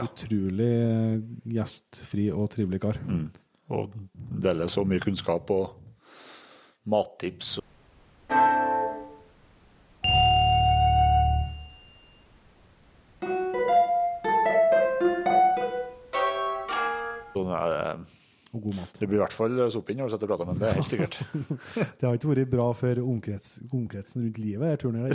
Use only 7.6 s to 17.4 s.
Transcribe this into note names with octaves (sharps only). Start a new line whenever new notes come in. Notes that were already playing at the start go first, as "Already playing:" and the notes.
A2 A3 C4 D4 A4 C5
D1 E2 F#5 F7
F#4
B4
F5
A4
E5
C5
F4
F#5
B4
G4 C#5 E5
A#3 F#4 G#4